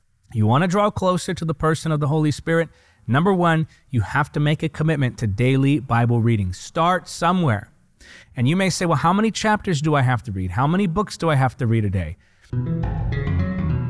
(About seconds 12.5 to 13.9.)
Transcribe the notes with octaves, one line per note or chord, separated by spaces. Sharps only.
B2
E3
G#1
D#1
C#3
F2
F#3
D#2
B2